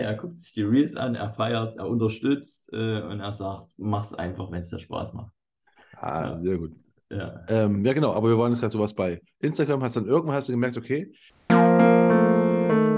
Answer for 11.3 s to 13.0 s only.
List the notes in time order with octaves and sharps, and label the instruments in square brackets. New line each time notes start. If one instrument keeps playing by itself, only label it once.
[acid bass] F3 [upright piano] A#3
[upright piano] A#3
A3
[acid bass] D#3 [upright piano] A3